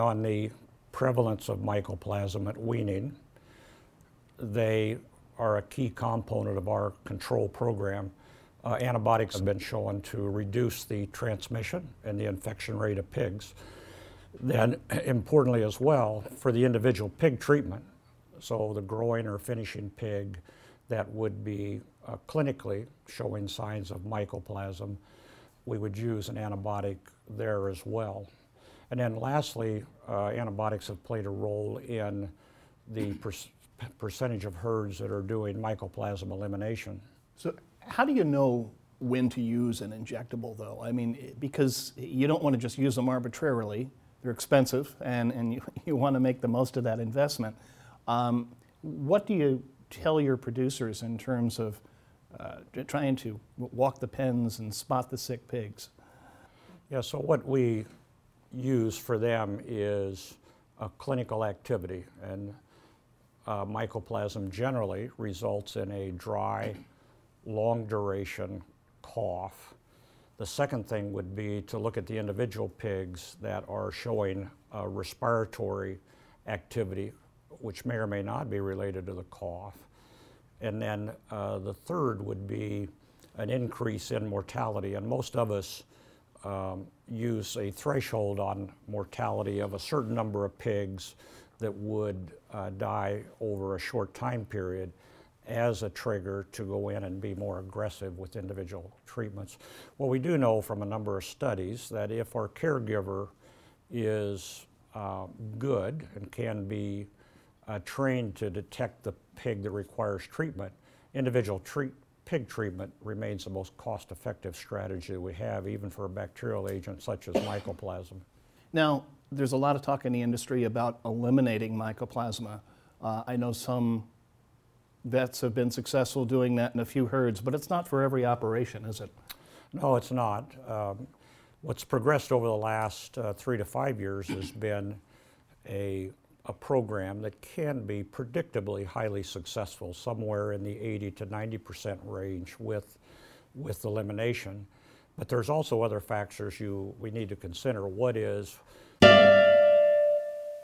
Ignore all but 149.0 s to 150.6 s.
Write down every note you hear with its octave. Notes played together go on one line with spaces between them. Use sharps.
D5 E5 F5